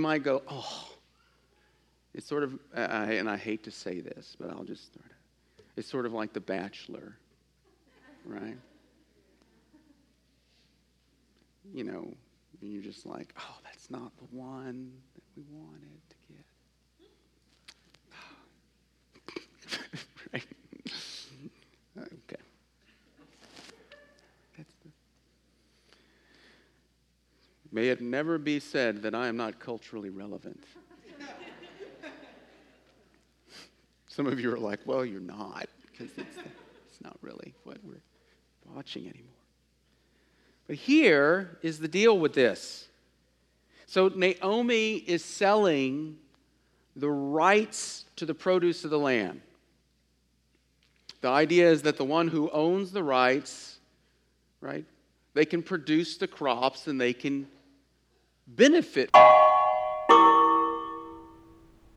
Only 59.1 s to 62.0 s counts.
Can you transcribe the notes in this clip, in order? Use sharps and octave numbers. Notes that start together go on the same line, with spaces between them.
D#5 F5 F#5 G#5 B5 C#6
E4 G4 A#4 C#6 D6 E6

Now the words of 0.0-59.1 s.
might go, Oh, it's sort of, and I hate to say this, but I'll just start it. It's sort of like The Bachelor, right? You know, and you're just like, oh, that's not the one that we wanted to get. right? okay. That's the... May it never be said that I am not culturally relevant. Some of you are like, well, you're not, because it's, it's not really what we're watching anymore. But here is the deal with this. So Naomi is selling the rights to the produce of the land. The idea is that the one who owns the rights, right, they can produce the crops and they can benefit